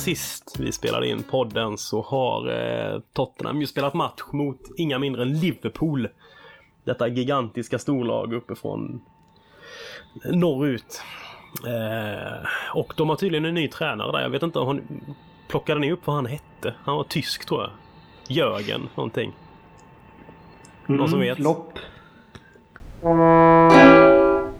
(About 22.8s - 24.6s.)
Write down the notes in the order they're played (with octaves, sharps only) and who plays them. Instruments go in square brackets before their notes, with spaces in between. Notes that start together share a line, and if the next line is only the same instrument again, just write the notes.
[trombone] E3
[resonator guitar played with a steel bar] C#4 E4 G4